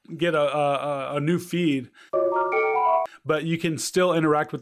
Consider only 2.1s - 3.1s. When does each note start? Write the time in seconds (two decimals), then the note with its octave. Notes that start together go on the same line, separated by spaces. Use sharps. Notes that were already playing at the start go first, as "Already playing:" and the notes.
2.13 F4 F#4 C#5 D#5 D6
2.32 A#5 D6 F6
2.52 A4 G5 C#7 D7
2.74 F#5 B5
2.86 E5 C#6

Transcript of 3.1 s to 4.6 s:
but you can still interact with